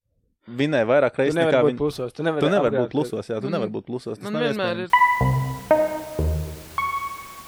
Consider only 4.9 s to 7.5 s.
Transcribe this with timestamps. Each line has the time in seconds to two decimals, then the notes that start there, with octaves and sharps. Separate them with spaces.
4.93 B5
5.21 C2
5.71 D#4
6.19 D#2
6.78 C#6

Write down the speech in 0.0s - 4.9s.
vinē vairāk reizes nekā būt viņi. plusos. Tu nevari, Tu nevari būt plusos, jā, tu Mhm. nevari būt plusos. Tas Man vienmēr iespējams.